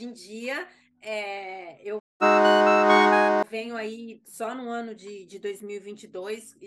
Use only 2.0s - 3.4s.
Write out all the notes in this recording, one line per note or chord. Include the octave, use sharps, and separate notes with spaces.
G#3 D#4 F#4 E6
F#6
E6
C#6
G#5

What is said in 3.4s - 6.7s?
venho aí só no ano de, de 2022,